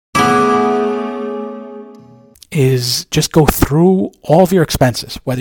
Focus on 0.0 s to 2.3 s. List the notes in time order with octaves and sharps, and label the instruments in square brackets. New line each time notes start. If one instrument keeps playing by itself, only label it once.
[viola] A3 [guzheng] B3 E4 [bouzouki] C#4 G#4 [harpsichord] D6